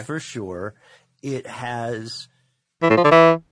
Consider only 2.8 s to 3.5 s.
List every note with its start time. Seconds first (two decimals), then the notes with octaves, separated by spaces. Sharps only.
2.83 E3
2.90 A2
2.97 F3
3.04 D3
3.12 E3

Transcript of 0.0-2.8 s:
for sure. It has